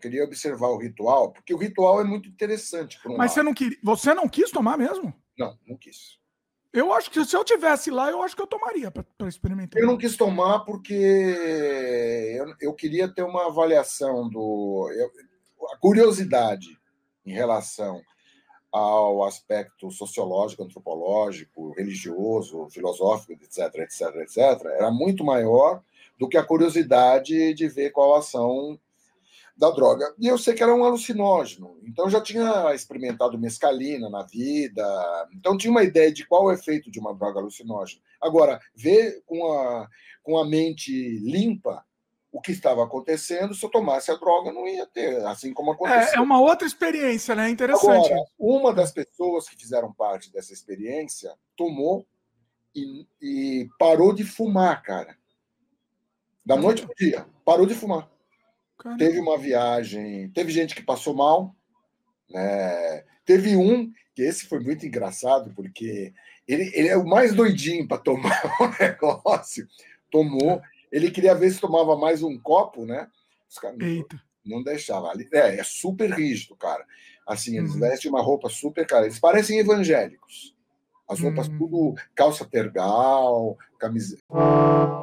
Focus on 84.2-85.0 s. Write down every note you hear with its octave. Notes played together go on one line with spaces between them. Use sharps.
D3 E3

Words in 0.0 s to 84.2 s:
queria observar o ritual, porque o ritual é muito interessante. Um Mas você não, queria, você não quis tomar mesmo? não, não quis. Eu acho que se eu tivesse lá, eu acho que eu tomaria para experimentar. Eu não quis tomar porque eu, eu queria ter uma avaliação do. eu- a curiosidade em relação ao aspecto sociológico, antropológico, religioso, filosófico, etc, etc, etc, era muito maior do que a curiosidade de ver qual a ação da droga. E eu sei que era um alucinógeno, então já tinha experimentado mescalina na vida, então tinha uma ideia de qual é o efeito de uma droga alucinógena. Agora, ver com a, com a mente limpa o que estava acontecendo, se eu tomasse a droga, não ia ter, assim como aconteceu. É, é uma outra experiência, né? Interessante. Agora, uma das pessoas que fizeram parte dessa experiência tomou e, e parou de fumar, cara. Da noite pro dia, parou de fumar. Cara, Teve uma viagem, teve gente que passou mal, né? Teve um, que esse foi muito engraçado, porque ele, ele é o mais doidinho para tomar o negócio. Tomou, ele queria ver se tomava mais um copo, né? Os caras, Eita. Não deixava. É, é super rígido, cara. Assim, eles Uhum. vestem uma roupa super, cara. Eles parecem evangélicos. As roupas Uhum. tudo calça tergal, camisa,